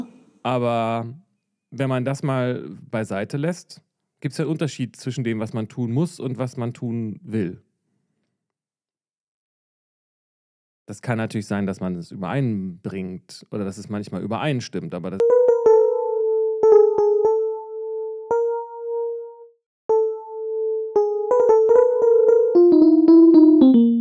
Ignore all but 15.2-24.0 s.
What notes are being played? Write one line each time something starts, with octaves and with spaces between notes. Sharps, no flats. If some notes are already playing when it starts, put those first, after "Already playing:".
Already playing: A#4
B4
A#4
A4
A4
G#4
G#4
A4
A#4
A4
G#4
B4
A#4
A4
A#4
B4
A#4
A#4
F4
D#4
E4
E4
D#4
C4
A#3